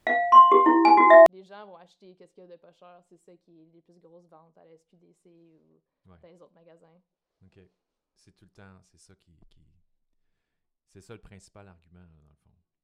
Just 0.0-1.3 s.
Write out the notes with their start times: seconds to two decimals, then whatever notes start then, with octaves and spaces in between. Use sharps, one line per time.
0.07 F5
0.32 C6
0.52 G4
0.66 E4
0.85 G#5
0.97 F#4
1.10 E5